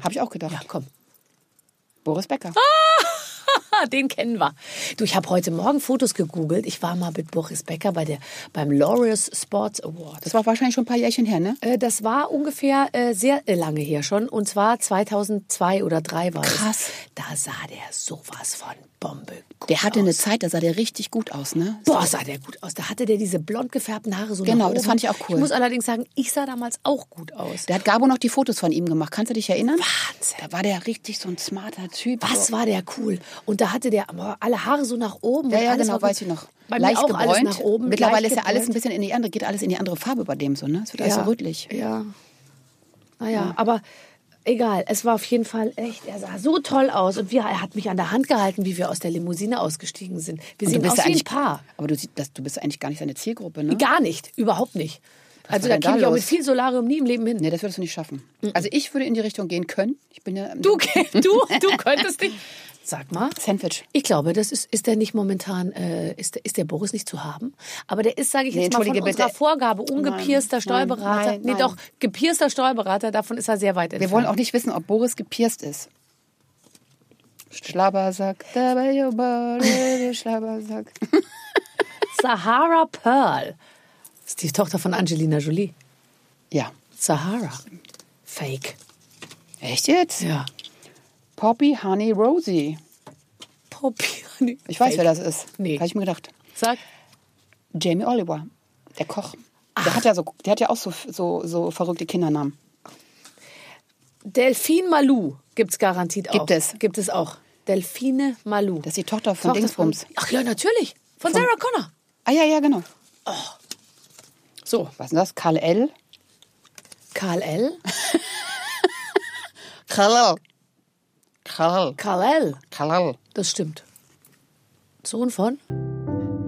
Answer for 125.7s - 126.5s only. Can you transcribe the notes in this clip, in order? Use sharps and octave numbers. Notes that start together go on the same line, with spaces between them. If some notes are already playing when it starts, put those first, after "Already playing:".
Already playing: C2 C3 E3 G4
A1 G2 E3 D4